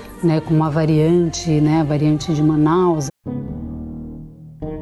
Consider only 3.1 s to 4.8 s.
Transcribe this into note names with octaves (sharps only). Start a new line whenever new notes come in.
G#2 C#3 B3
D#1 D#2
F1 D#3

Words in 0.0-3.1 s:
né, com uma variante, né, a variante de Manaus,